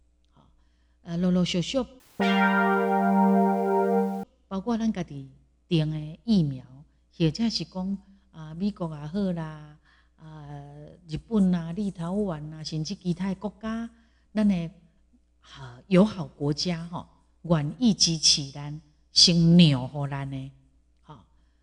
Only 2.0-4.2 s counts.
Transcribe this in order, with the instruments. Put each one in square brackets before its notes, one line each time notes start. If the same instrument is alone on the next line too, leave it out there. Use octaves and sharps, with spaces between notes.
[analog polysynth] G3 A#4 F5 G5